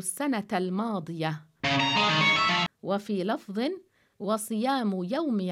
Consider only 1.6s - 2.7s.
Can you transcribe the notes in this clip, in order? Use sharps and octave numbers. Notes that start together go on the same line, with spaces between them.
C#3
A#5
G#3
D#3
C#5
E5
F3